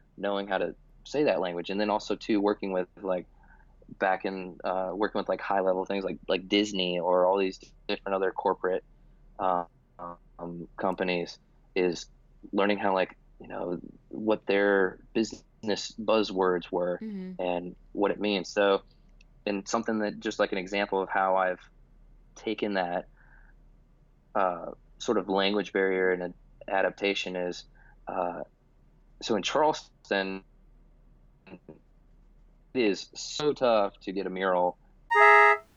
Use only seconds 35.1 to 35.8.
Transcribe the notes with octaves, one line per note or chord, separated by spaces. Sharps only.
G#4 E5 A#5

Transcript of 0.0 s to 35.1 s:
knowing how to say that language, and then also too working with like back in uh, working with like high level things like like Disney or all these different other corporate um, companies is learning how like you know what their business buzzwords were mm-hmm. and what it means. So and something that just like an example of how I've taken that uh, sort of language barrier and adaptation is uh, so in Charleston, it is so tough to get a mural